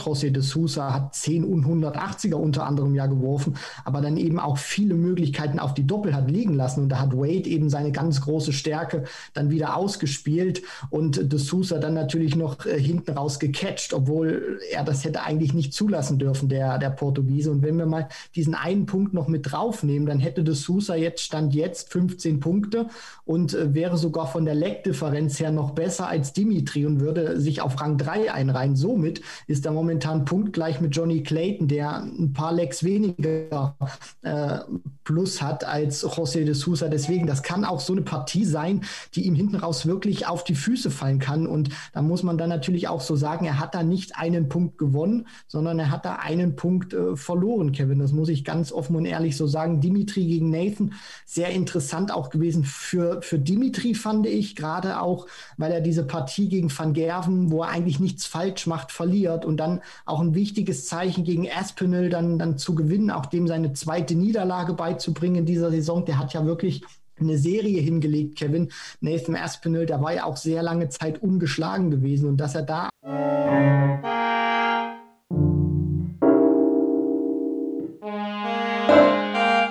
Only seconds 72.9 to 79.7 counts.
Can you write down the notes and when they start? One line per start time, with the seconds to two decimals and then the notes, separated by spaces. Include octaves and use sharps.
73.05 D3 C#4 E5
73.45 C#3
74.04 A#3 G#4 G5
75.31 F2 D3 F3
76.22 C#4 D#4 E4 G4 G#4 A#4
78.04 G#3
78.43 A#3
78.89 D4 C5 E5
79.34 A#3 F5 G5